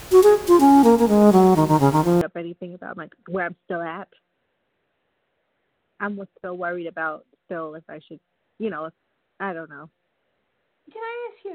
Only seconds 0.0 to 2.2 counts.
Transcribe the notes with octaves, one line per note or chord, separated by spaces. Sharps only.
F#4
G#4
F4
C#4
A#3
A#3
G#3
F#3
D#3
D#3
C#3
D#3
F3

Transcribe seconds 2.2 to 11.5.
up anything about my where I'm still at? I'm still worried about still if I should, you know, if, I don't know. Can I ask you